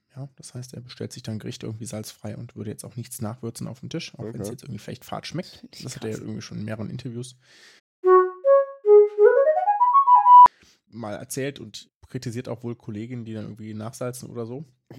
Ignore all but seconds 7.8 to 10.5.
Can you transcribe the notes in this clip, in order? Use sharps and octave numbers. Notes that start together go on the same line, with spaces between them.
F#4
C#5
G#4
G#4
B4
C#5
D#5
F#5
G#5
B5
C#6
B5
G#5
B5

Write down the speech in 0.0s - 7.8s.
Ja, das heißt, er bestellt sich dann Gericht irgendwie salzfrei und würde jetzt auch nichts nachwürzen auf dem Tisch, auch okay. wenn es jetzt irgendwie vielleicht fad schmeckt. Das, das hat er ja irgendwie schon in mehreren Interviews